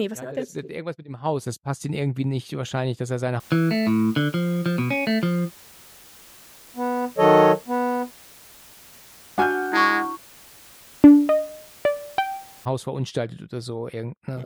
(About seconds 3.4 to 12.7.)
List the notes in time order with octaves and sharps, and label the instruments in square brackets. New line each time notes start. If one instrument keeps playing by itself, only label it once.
[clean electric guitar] E3
A3
A2
D3
F3
F3
B2
C#4
A3
F3
[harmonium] B3
D#3 F#3 A4 C#5 D#5
B3
[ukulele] D4 F#4 G#5 [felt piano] F#5 F6 G6
[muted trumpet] G#3 [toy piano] E4 C#6
[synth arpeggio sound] D4
D#5
D5
G5